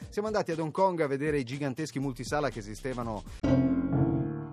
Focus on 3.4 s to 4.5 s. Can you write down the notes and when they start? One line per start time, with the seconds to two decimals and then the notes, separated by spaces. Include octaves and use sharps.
3.43 F1 C2 C4 C#4 C5
3.93 D2 A2 A#3